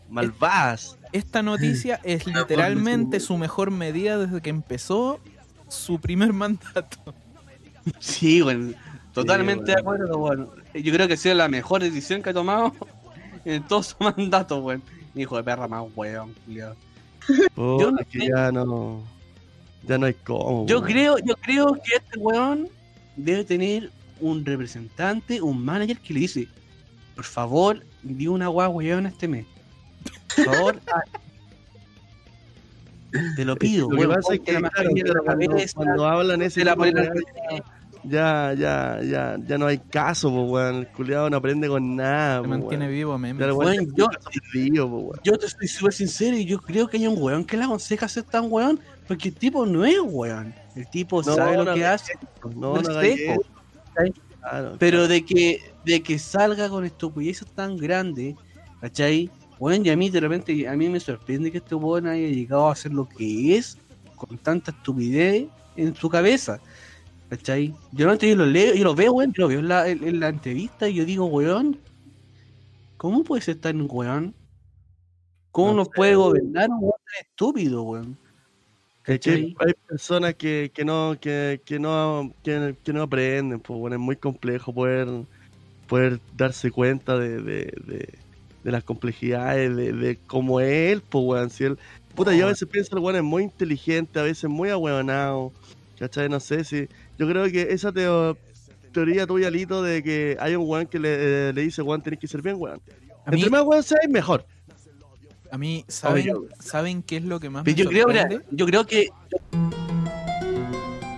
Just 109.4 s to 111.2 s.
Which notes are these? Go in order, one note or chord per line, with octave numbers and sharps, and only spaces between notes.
E3
A#4
E3
E5
F5
F#4
B2
C5
G5